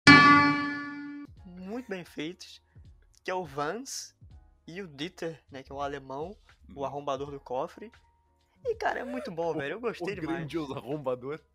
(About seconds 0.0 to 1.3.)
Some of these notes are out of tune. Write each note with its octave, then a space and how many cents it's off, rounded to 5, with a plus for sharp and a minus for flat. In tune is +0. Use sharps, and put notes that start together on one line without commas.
D4 -30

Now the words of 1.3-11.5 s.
muito bem feitos. Que é o Vance e o Dieter, né? Que é o alemão, o arrombador do cofre. E, cara, é muito bom, velho. Eu O gostei demais. grandioso arrombador.